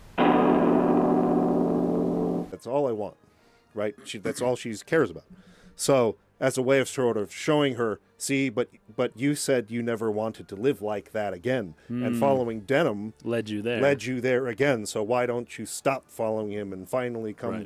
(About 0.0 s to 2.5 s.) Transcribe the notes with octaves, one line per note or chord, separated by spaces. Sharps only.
F2 B2 D3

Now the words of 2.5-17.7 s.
That's all I want. Right. She, that's all she cares about. So, as a way of sort of showing her, see, but but you said you never wanted to live like that again, and following Denam led you there. led you there again. So why don't you stop following him and finally come Right.